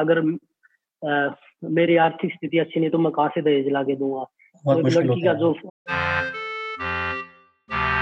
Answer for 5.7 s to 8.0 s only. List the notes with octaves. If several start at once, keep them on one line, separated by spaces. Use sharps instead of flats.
F2 D3 F3 C5
A4
F2 F3 G4
D2 C3 F3 G4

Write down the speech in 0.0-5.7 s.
अगर आ, मेरी आर्थिक स्थिति अच्छी नहीं तो मैं कहाँ से दहेज ला के दूँगा तो लड़की का जो